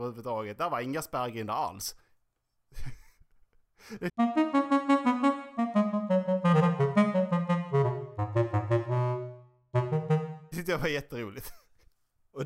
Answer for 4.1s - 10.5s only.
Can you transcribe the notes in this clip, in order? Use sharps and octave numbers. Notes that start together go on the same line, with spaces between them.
A#3
D#4
C#4
C#4
C#4
B3
C#4
A#3
G#3
G#3
F#3
F#3
F3
D#3
F3
C#3
G#3
F#3
F3
F3
C#3
B2
G#2
A#2
G#2
A#2
B2
B2
D#3
D#3